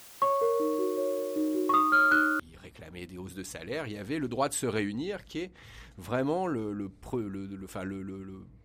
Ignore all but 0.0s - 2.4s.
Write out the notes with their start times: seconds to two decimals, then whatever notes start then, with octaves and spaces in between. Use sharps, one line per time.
0.22 C#5 C#6
0.41 A#4
0.60 D#4
0.78 F#4
0.97 C#5
1.18 A#4
1.36 D#4
1.55 F#4
1.69 C#6
1.73 D#4 D#6
1.92 C#5 F6
2.11 D#4 F#6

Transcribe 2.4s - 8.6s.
réclamaient des hausses de salaire, il y avait le droit de se réunir, qui est vraiment le le, le